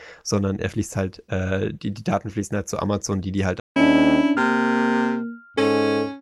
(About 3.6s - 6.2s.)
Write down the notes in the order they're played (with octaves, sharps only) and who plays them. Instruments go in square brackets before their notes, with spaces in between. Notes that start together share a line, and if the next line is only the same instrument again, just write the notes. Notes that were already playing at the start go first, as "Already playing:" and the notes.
[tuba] D#2 [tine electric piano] C#4 D4 [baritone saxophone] E4
[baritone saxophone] C3 [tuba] A#3 [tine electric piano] F6
[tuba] G#2 [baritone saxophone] C#4 [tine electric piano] A4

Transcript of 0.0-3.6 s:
sondern er fließt halt, äh, die, die Daten fließen halt zu Amazon, die die halt